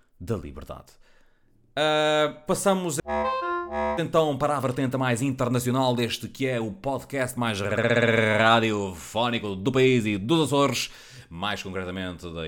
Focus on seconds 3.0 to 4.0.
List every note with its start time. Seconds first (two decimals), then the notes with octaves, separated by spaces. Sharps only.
3.06 D2
3.24 C5
3.42 F4
3.65 D2